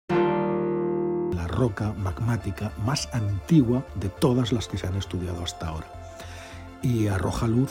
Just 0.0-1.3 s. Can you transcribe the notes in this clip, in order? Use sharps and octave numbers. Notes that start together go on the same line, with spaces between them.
D#2 G3 F4 A5 D6